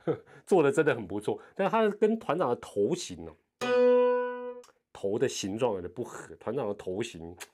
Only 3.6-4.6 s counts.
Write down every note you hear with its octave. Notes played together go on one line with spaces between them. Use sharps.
B3 B4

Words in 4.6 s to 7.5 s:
头的形状有点不合。团长的头型，